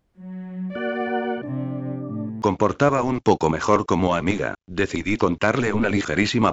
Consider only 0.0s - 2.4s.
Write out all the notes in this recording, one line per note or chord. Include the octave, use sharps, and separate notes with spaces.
F#3
A#3 F#4 D5 F#5
C3 F3 D4
A2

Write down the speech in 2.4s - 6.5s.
comportaba un poco mejor como amiga, decidí contarle una ligerísima